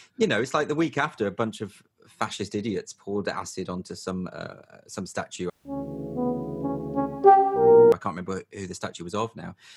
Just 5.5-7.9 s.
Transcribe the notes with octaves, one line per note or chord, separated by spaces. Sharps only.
D2 C#3 E3 C#4
B3
C#4
C#4
G4
B1 A#2 A#4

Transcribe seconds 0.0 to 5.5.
You know, it's like the week after a bunch of fascist idiots poured acid onto some uh, some statue.